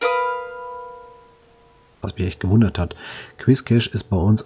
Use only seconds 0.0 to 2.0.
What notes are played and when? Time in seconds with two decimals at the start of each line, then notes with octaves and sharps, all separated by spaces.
0.01 A#4 B4 F5 D#6